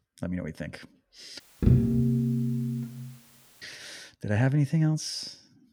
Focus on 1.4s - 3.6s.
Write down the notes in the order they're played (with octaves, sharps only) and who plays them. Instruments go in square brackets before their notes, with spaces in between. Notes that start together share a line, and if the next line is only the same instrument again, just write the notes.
[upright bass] C3 A#3